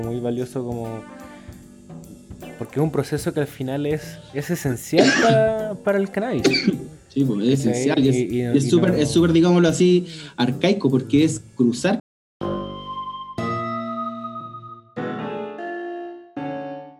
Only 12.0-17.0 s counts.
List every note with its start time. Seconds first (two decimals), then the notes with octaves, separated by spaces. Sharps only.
12.41 G1 C6
13.38 A#2 E5 D#6
14.97 B2 E3 G#3 B3
15.19 A3 D4 G#4
15.59 F4
16.37 D3 C#4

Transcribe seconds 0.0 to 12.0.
muy valioso como porque es un proceso que al final es, es esencial para, para el cannabis. Sí, pues es esencial. Y, es súper, es súper, digámoslo así, arcaico, porque es cruzar,